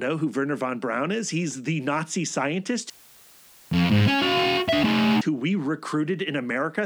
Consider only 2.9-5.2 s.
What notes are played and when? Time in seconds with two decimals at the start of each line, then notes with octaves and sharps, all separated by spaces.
3.73 F2
3.91 G#2
4.08 C#4
4.22 F#4 F5
4.69 D3 E5
4.84 A3 D#4